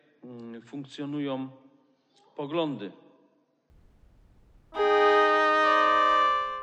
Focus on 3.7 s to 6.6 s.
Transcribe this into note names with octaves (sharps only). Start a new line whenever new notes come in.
D#4 G#4 G5
C5 D5